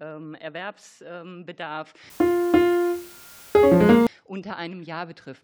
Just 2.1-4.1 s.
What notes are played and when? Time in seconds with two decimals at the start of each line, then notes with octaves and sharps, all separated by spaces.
2.20 F4
2.54 F4
3.55 G#4
3.63 C#4
3.71 F3
3.80 G#3
3.89 A#3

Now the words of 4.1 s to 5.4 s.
unter einem Jahr betrifft.